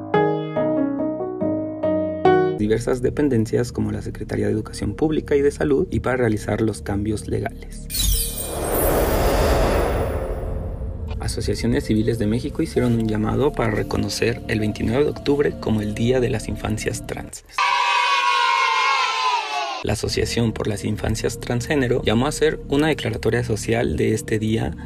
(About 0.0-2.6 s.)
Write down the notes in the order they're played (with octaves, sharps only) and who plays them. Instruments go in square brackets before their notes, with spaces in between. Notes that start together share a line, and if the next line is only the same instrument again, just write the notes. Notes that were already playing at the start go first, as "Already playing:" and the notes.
Already playing: [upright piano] G#1
D#3 G#4
B1 D#4
C#4
B1 D#4
F#4
G#1 D#4
F#2 D#4
D#3 F#4